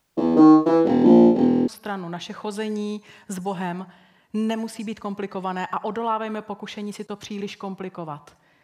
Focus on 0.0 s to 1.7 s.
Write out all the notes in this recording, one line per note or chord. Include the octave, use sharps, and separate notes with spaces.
E2
D#3
E3
E1
A#1
E1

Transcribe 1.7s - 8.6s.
stranu naše chození s Bohem nemusí být komplikované a odolávejme pokušení si to příliš komplikovat.